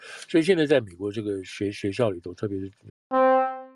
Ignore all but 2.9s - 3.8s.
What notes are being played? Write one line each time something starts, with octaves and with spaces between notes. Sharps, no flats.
C4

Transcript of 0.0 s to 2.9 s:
所以现在在美国这个学学校里头，特别是